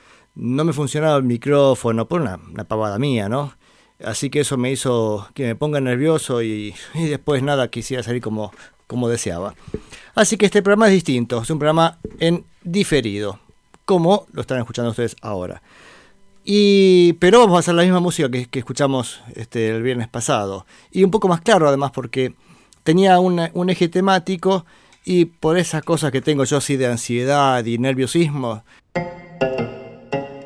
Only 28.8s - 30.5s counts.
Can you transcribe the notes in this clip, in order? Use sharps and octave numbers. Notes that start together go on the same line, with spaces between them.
F3
C3
A#2
C#3